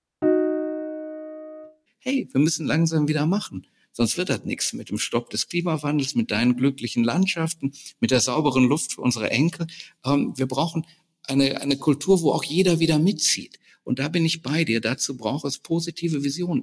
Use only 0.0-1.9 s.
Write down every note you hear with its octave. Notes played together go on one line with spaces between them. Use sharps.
D#4 F#4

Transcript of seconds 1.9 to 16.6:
Hey, wir müssen langsam wieder machen. Sonst wird das nichts mit dem Stopp des Klimawandels, mit deinen glücklichen Landschaften, mit der sauberen Luft für unsere Enkel. Ähm, wir brauchen eine, eine Kultur, wo auch jeder wieder mitzieht. Und da bin ich bei dir. Dazu braucht es positive Visionen.